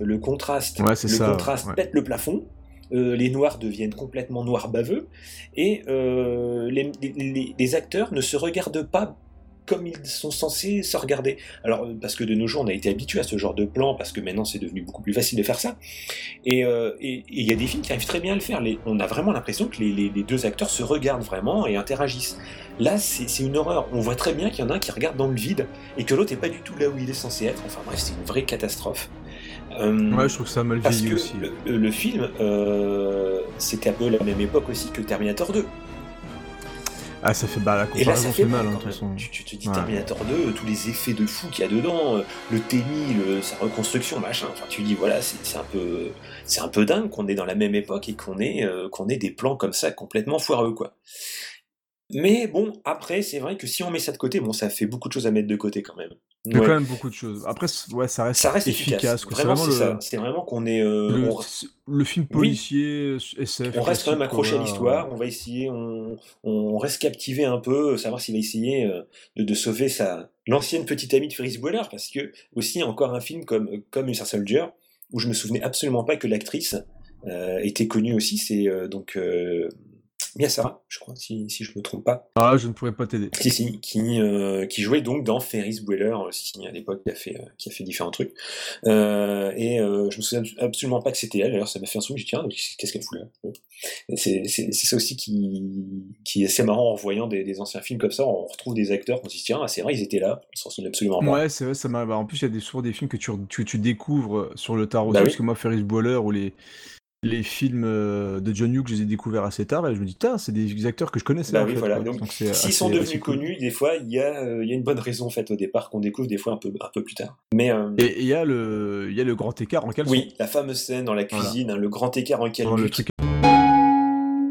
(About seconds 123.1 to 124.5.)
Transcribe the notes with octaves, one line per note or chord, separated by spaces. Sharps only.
D2 D3
C#4 B4 F#5 G#5